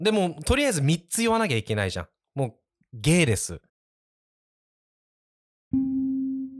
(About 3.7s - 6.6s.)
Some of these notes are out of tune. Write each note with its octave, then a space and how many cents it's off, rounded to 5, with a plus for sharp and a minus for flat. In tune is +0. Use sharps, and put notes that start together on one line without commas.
C4 +25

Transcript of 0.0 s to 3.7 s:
でも、とりあえず3つ言わなきゃいけないじゃん。もう、ゲイです。